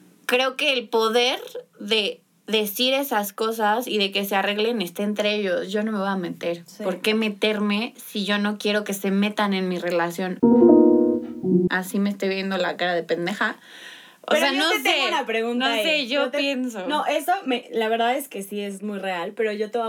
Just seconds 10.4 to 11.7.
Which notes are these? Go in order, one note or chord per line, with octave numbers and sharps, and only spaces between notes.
A#3
B3
F4
D#4
F#3
F3